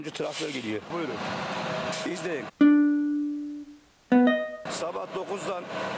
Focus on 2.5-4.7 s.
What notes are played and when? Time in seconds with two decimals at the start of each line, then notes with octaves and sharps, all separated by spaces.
2.61 D4
4.12 B3
4.27 D#5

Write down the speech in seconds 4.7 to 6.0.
Sabah 9'dan